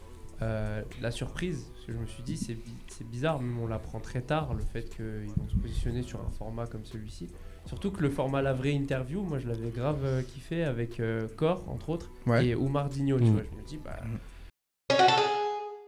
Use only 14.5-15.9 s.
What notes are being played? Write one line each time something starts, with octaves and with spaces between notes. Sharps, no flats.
C#4
F#4
A4
G#4